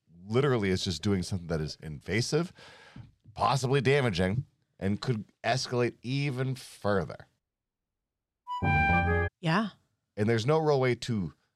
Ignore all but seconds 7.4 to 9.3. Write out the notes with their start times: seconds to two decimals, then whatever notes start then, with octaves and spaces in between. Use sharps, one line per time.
8.48 B5
8.62 F#2 A#2 D3 G5
8.75 D#2
8.89 F2 D5
9.06 G#4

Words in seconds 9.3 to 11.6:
Yeah. And there's no real way to